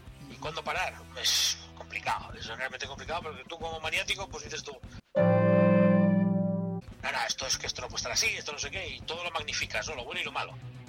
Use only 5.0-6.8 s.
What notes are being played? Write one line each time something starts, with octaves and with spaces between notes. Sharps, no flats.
A2 F3 G3 D4 C5 D5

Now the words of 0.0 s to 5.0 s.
¿Y cuándo parar? Es complicado, es realmente complicado porque tú como maniático pues dices tú,